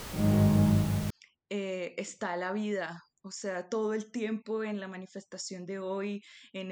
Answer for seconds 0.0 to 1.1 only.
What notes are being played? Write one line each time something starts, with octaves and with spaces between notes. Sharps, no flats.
G#1 G2 D#3 F#3 G#3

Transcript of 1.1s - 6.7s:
eh, está la vida, o sea, todo el tiempo en la manifestación de hoy, en